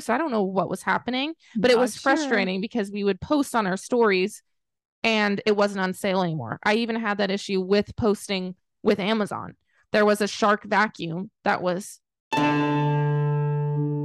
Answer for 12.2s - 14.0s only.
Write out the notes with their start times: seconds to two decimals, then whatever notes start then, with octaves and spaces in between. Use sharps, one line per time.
12.33 D3 A5